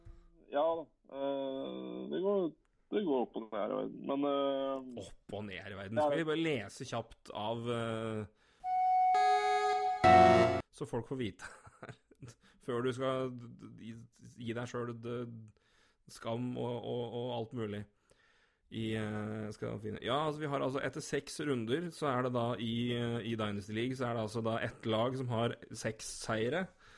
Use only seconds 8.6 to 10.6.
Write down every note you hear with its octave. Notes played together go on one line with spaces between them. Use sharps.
F#5
G#4
F#2 A#2 F3 F#4 E5